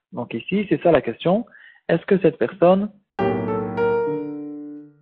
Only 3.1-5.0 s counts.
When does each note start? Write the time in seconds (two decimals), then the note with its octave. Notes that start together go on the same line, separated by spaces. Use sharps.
3.19 B1 A2 F#3 A#3 G4
3.48 A4
3.77 A#4
4.07 D3